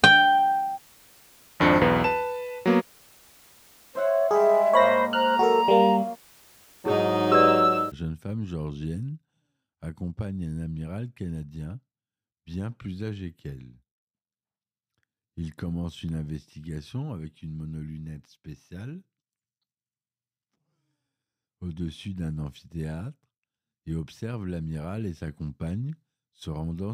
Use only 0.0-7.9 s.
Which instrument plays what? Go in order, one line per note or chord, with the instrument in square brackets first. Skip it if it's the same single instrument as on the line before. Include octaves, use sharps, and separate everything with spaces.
[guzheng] G5
[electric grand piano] G#1 F2 D4 C5 C#7
B1 E2 B4
B4 A5 E7
F#3 A#3 B3
[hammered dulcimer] C5 E5 F#5 [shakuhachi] C#5
[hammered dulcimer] G3 G#3 [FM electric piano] G#4 [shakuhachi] E5
[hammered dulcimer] G#2 A#3 [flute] C5 [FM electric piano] C#5 B5 A#6
[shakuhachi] C5 [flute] A#5 [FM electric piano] F6 F#6
[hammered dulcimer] F#3 [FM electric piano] F#4 A#4 [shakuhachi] A4
[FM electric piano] G3 A#3 [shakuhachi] F5
[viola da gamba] G#2 D#4 [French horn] F#3 [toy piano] E4 G#4 C#5
[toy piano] G4 B4 D5 [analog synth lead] E6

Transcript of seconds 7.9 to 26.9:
jeune femme georgienne accompagne un amiral canadien bien plus âgé qu'elle. Il commence une investigation avec une monolunette spéciale au-dessus d'un amphithéâtre et observe l'amiral et sa compagne se rendant